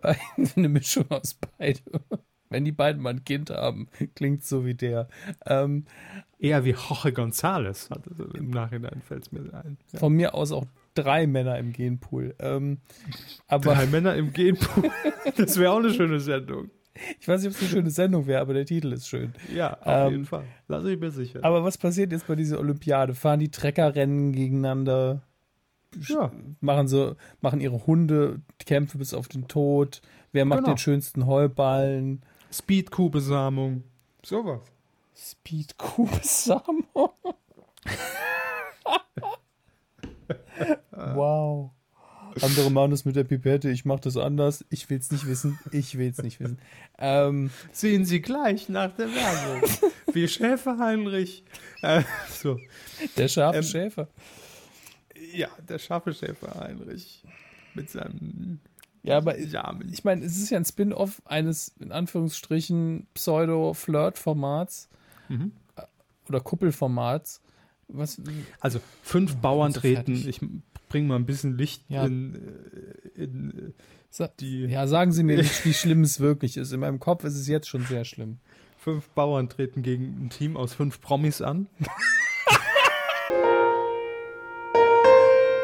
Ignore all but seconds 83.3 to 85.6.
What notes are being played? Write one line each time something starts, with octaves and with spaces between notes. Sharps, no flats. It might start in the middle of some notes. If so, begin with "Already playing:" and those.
Already playing: F4 G#4 C5 C#5
A#4
A#4
C5